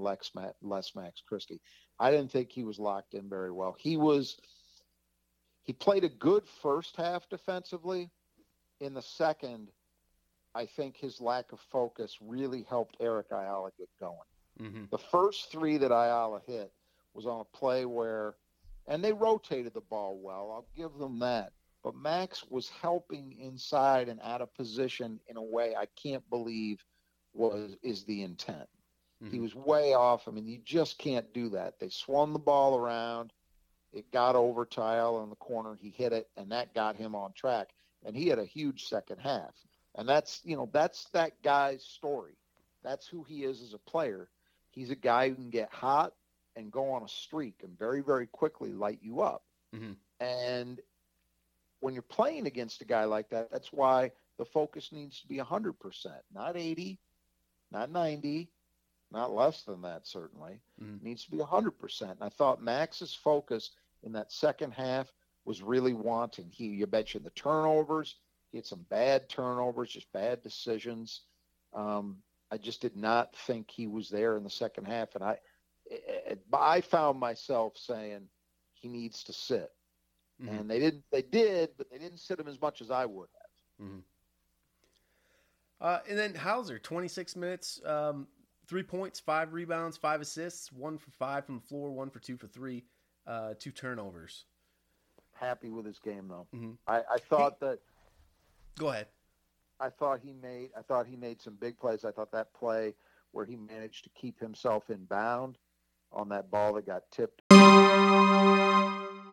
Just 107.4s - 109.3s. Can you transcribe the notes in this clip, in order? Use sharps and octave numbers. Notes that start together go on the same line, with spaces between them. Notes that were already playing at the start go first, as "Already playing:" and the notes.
G3 C6 D#6